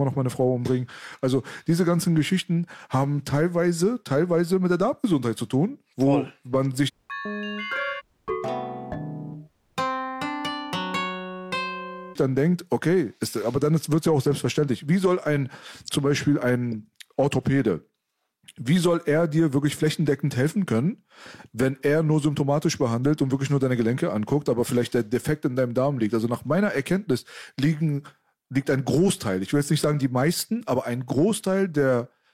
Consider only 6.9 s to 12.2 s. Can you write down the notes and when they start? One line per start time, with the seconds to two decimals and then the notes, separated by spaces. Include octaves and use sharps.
7.10 C#6 G#6 A6
7.25 G#3
7.43 F7
7.58 F#6 C7 F#7
7.71 C5 C#5 F6 G6 D7
8.28 E4 F#4 A4 C#6
8.44 C2 A3 B3 E5 G5
8.92 D#3 D4 D#5
9.78 C4
10.21 D4
10.45 D5
10.73 F#3
10.94 C#5
11.52 C5